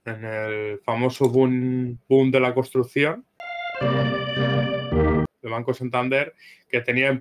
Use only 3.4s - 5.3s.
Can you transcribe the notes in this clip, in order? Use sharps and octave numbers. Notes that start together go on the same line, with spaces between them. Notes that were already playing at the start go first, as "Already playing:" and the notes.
Already playing: F5
C5
C3 G3 A#3 D5
C3 G3 A#3
D#2 D#3 A#3 G4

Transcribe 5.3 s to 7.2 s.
del Banco Santander, que tenía en